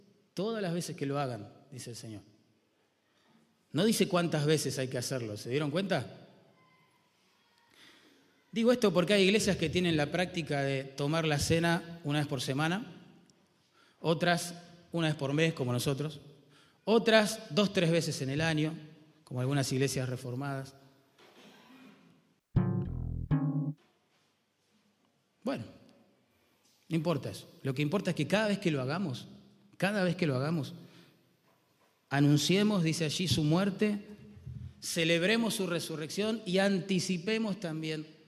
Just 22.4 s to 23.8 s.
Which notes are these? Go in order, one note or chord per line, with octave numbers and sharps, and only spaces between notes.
A2 C#3 F3 F#3
E1
D3 D#3 C4 C#4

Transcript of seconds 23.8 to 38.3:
Bueno, no importa eso. Lo que importa es que cada vez que lo hagamos, cada vez que lo hagamos, anunciemos, dice allí, su muerte, celebremos su resurrección y anticipemos también